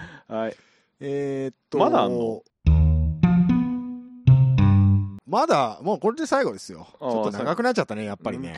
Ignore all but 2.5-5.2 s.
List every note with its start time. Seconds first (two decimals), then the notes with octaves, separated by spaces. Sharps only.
2.66 D#2
3.23 F3
3.49 B3
4.27 C3
4.58 G2